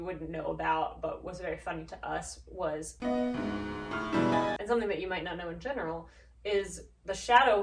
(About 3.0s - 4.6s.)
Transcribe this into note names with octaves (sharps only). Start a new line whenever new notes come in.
B3 D#5
D2 G#2
A2 F6
B2 E3 G3 G#3 E4
D#5 G#5 B5 A6